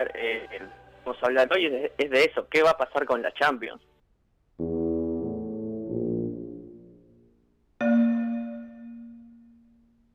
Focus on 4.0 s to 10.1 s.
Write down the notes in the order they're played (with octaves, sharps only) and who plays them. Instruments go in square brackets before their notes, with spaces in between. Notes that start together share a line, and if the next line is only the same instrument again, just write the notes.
[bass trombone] E2
A2
A#1
[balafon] A#3 D5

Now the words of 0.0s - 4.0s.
A ver, eh, vamos a hablar hoy es de, es de eso. ¿Qué va a pasar con la Champions?